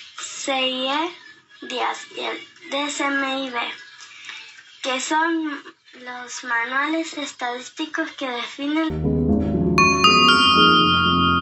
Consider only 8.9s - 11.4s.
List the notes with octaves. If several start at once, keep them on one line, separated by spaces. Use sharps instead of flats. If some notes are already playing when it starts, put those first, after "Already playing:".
Already playing: D#2
C#3 G#3 B3
G#1
F#2 C#3 F3
F#2 C#6
F3 G#3 B3 D#6
F2 F6
F3 A#3 D#4 G#4
F1
F2 F3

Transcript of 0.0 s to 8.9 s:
CIE Díaz y el DSMIB, que son los manuales estadísticos que definen